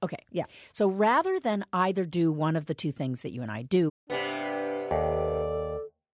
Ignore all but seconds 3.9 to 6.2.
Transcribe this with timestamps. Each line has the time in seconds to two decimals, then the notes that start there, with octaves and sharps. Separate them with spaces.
4.10 G2 C3 B3 D4
4.91 D#2 A4 D5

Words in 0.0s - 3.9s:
Okay. Yeah. So rather than either do one of the two things that you and I do,